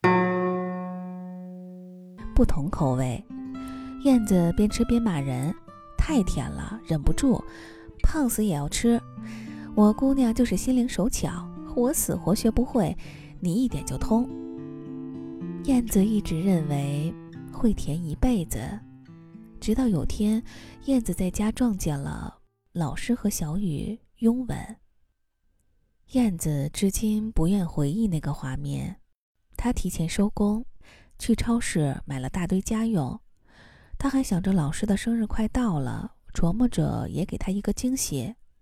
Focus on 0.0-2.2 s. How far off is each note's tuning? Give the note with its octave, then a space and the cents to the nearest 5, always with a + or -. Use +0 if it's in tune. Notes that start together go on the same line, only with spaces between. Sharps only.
F#3 -30